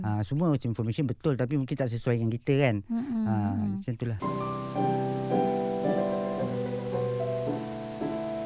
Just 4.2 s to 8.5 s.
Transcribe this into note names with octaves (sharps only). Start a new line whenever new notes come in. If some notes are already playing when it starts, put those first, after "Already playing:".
C3 E3 G3 D4 C6
D6
C3 E3 G3 D4 G5
D3 G3 B3 E4 G5
D3 G3 B3 E4 D5
C5
C5
C5
B2 G3 B3 C5
B4
B4
B4
B2 G3 B3 C5
E5
D3 A3 E4
D3 A3 E4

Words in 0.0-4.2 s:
Uh, semua macam information betul tapi mungkin tak sesuai dengan kita kan. Mm-mm. Uh, macam itulah.